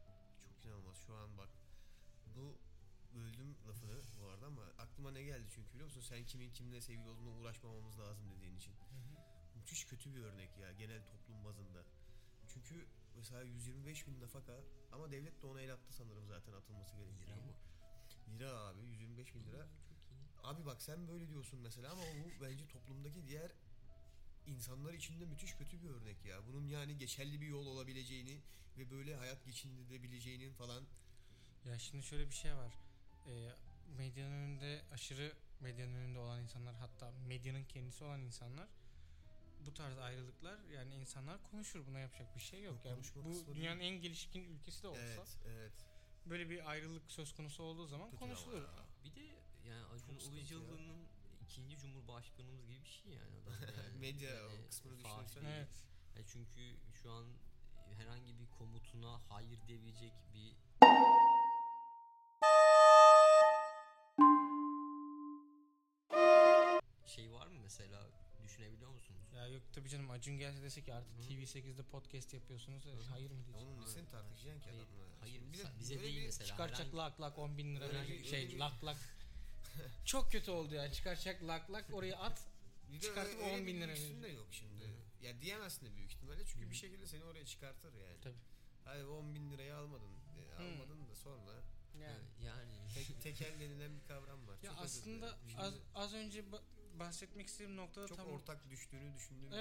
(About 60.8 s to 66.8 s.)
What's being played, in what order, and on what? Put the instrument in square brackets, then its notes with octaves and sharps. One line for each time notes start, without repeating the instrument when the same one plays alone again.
[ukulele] A#5
[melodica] D#5 A5
[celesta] D4 C6
[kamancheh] F4 [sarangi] D#5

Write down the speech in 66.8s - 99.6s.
şey var mı mesela düşünebiliyor musunuz? Ya yok tabii canım Acun gelse dese ki artık Hı. TV8'de podcast yapıyorsunuz. Hı. Hayır mı Ya diyeceksin? Onun nesini tartışacaksın ki Hayır, adamla? hayır, bize böyle değil mesela. Çıkaracak herhangi- lak lak 10 bin lira Öyle şey öyle lak lak. Çok kötü oldu ya çıkaracak lak lak oraya at. Bir de Çıkartıp öyle 10 bin lira lüksün de yok şimdi. Hı. Ya diyemezsin de büyük ihtimalle çünkü Hı bir şekilde seni oraya çıkartır yani. Tabii. Hayır 10 bin lirayı almadın. E, Hı. almadın da sonra Yani. Yani tek, tekel denilen bir kavram var. Ya Çok aslında az, az önce ba- bahsetmek istediğim noktada çok tam ortak düştüğünü düşündüğüm için.